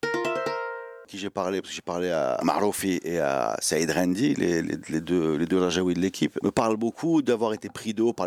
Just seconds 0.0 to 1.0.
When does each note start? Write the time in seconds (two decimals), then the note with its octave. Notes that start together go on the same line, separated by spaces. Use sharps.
0.03 A#4
0.14 F4
0.25 E5
0.35 C5
0.46 A#4